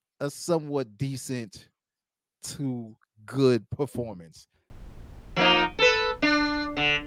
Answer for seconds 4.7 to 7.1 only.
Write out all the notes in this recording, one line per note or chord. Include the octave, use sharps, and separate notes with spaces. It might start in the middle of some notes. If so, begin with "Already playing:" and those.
F3 A#3 D#4
A4 B4
D4
D3